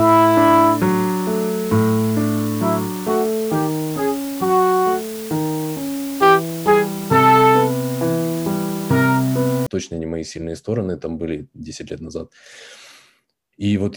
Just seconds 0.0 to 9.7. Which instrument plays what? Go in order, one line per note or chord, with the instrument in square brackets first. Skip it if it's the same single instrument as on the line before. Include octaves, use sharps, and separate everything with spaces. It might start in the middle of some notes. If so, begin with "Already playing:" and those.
Already playing: [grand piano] A2 A3 [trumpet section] E4
[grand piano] D4
F#3
A3
A2
D4
[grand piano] F#3 [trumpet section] E4
[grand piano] A3 [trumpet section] F#4
[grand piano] D#3 [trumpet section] G4
[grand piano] C#4 [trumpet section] G#4
[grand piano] F#3 [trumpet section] F#4
[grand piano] A3
D#3
C#4
[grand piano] E3 [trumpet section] G4
[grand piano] G3 [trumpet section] G#4
[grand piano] C3 [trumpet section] A4
[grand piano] B3
E3
G3
[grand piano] C3 [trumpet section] A#4
[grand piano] B3